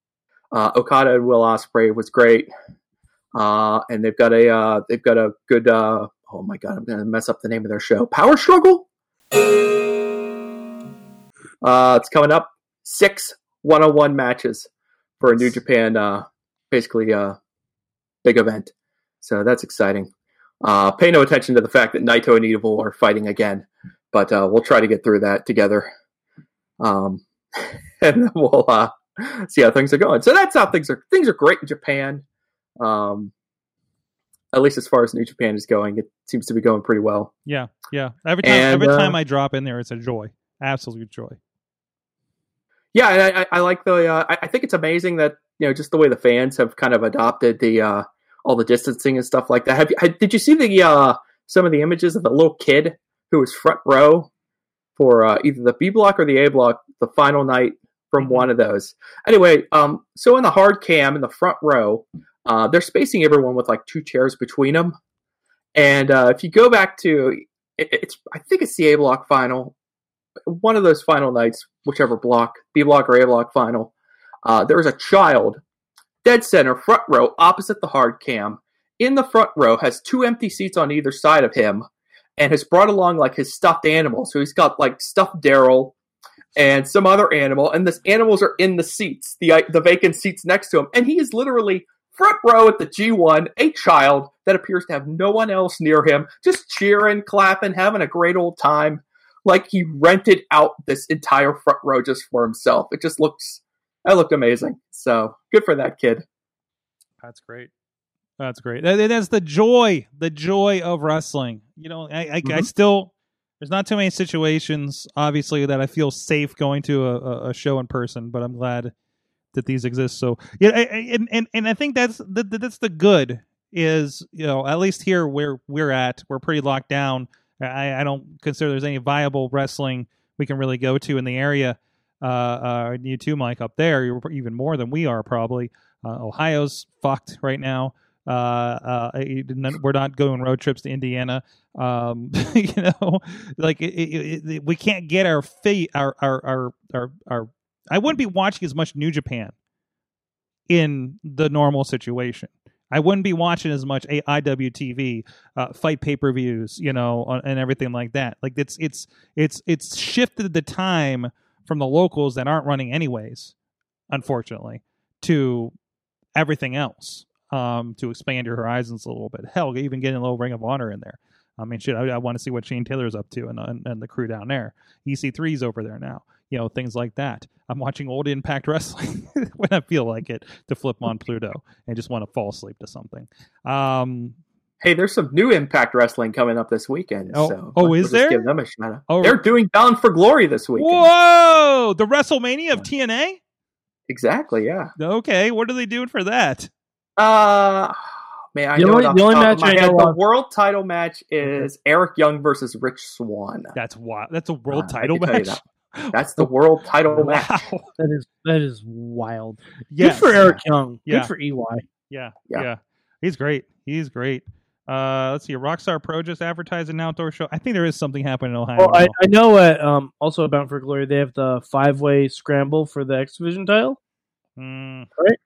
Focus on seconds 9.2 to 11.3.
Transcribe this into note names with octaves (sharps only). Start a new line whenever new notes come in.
G#3 A#3 F#4 G#4 C5 D#5